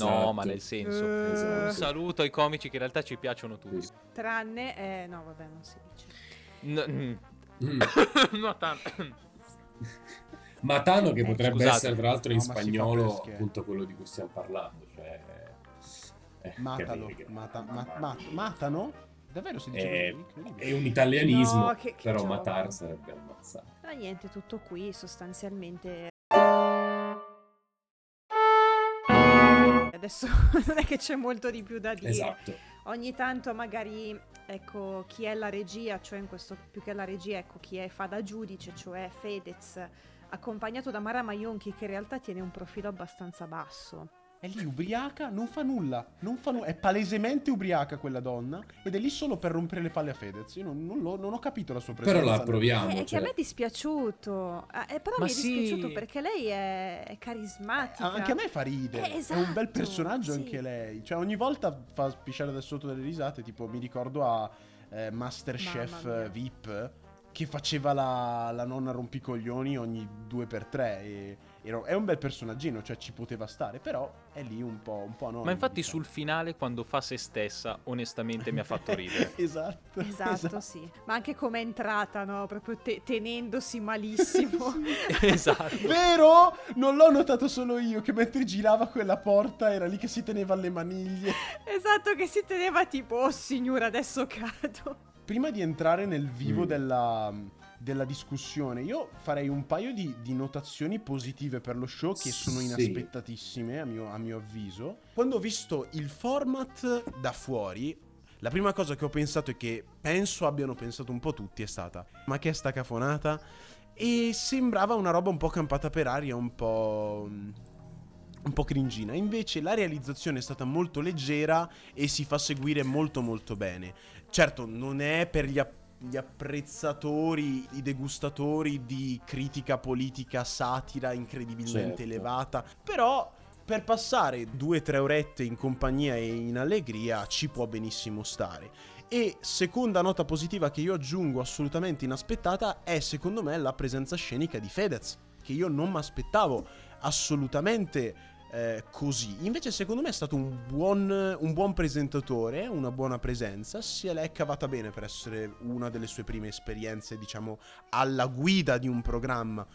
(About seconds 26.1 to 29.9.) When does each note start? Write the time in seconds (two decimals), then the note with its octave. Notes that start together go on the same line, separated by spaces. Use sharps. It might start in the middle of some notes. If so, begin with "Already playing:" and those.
26.31 G#3 D5 F5 A5
28.34 A4
29.09 D#2 B2 B3 G#4 C#6